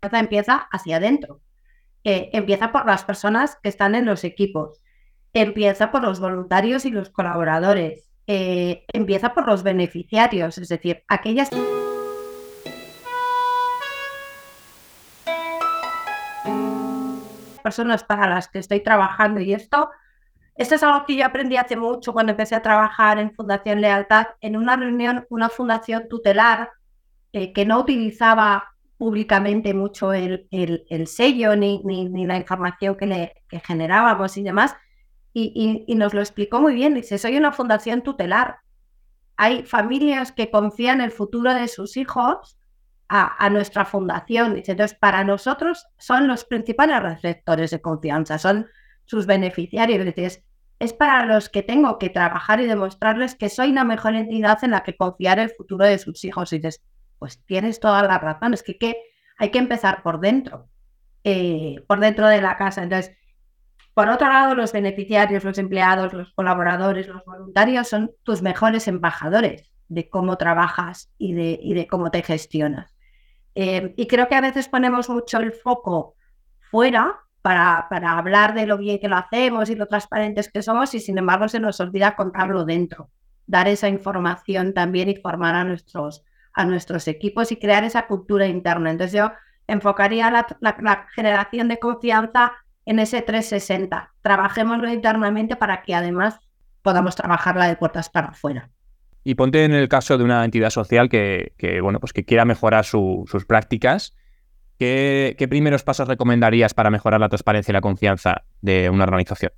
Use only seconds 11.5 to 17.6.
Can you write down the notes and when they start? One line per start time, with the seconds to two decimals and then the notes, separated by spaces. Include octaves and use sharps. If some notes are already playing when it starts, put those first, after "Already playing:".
11.52 B3 G#4
12.66 E5
13.06 B4
13.81 C#5
15.27 E4
15.61 E6
15.83 B5
16.07 G#5
16.45 C3 G#3 A3 C4